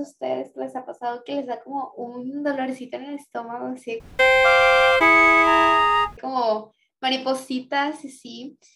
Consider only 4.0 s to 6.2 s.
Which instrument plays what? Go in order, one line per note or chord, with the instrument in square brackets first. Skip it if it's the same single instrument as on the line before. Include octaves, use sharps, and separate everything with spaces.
[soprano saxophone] C5 [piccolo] G5
[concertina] F5 D6
[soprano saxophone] E4 [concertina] G#4 [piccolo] C#7
[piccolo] A#5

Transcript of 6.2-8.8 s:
como maripositas y sí.